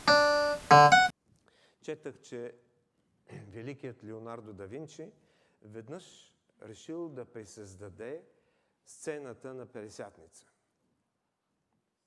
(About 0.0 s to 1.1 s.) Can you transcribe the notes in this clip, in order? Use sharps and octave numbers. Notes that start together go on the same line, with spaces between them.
D4
D3
F#5